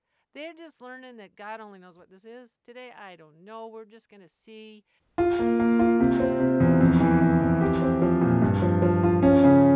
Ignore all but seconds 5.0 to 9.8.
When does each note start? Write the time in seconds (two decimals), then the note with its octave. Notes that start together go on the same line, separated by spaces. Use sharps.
5.18 F4
5.39 A#3
5.60 A#3
5.79 F4
6.00 C3
6.20 C4
6.40 C3
6.60 E2
6.81 F2
7.00 E3
7.21 E3
7.41 F2
7.61 G4
7.82 C4
8.02 F3
8.21 A#2
8.42 G2
8.62 F3
8.82 F3
9.03 F4
9.23 C#4
9.44 C#3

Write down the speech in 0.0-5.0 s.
They're just learning that God only knows what this is. Today, I don't know. We're just going to see.